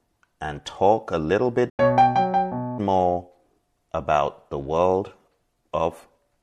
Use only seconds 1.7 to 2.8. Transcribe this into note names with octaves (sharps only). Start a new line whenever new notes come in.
B2 C#5
G5
F#3 G5
G5
B2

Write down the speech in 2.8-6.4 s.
more about the world of